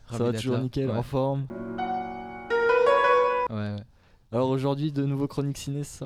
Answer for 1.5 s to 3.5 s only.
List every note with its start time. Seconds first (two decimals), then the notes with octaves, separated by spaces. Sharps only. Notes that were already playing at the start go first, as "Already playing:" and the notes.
Already playing: A#2 F#3 C#4 E4
1.78 F#5
2.50 A#4
2.69 B4
2.86 C#5
3.04 B4